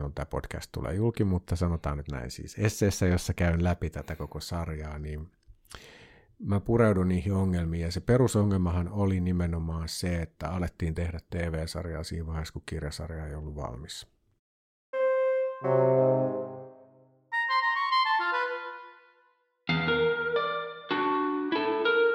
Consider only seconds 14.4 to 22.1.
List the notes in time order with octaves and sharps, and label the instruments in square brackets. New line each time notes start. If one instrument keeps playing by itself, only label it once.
[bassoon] C5
[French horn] C3 [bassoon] F#3
[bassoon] G#2
[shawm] A#5
C6
A#5
C#6
C6
A5
F4
B4
[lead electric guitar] E2 F5
A#4
D5
D4 F#4
E4 A4
A#4